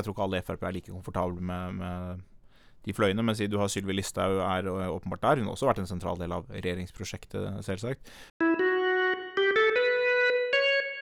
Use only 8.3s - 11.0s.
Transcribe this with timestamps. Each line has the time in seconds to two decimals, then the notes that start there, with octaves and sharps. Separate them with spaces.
8.41 E4
8.59 F#4
9.37 G4
9.56 A4
9.76 B4
10.53 C#5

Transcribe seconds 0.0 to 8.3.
Jeg tror ikke alle i Frp er like komfortable med, med de fløyene. Men siden du har Sylvi Listhaug er åpenbart der. Hun har også vært en sentral del av regjeringsprosjektet, selvsagt.